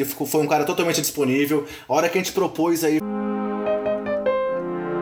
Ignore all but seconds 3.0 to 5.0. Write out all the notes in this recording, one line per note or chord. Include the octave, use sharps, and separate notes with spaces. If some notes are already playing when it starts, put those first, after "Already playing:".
Already playing: G#3 C4 D#4
D#5
D#5
D5
C5
D3 F3 G#3 C4 F4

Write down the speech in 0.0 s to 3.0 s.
ficou, foi um cara totalmente disponível. A hora que a gente propôs aí